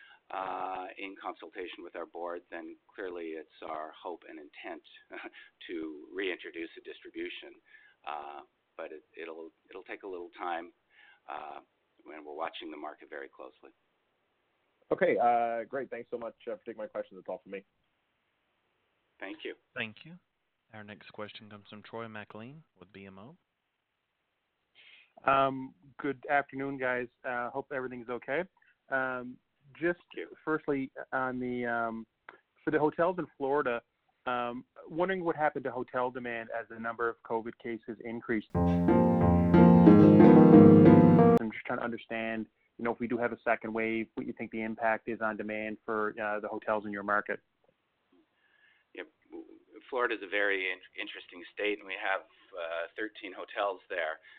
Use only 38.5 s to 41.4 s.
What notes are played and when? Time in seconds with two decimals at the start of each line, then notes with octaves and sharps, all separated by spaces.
38.55 F2
38.88 F3 A#3
39.21 F2
39.54 F3 A#3
39.86 G#2 G#3
39.99 D#3
40.03 F3
40.20 D#3 F3 B3
40.36 D#3
40.53 G#2 A#3
40.85 F3 B3
41.18 A#3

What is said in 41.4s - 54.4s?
I'm just trying to understand, you know, if we do have a second wave, what you think the impact is on demand for uh, the hotels in your market. Florida is a very in- interesting state, and we have uh, 13 hotels there.